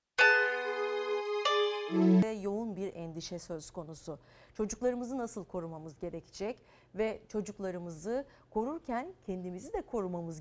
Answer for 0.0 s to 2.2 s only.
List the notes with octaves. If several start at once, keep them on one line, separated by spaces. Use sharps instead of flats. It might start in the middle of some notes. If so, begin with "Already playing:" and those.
B3 G#4 A5 C6 D#6
D5
F#3 E4 A4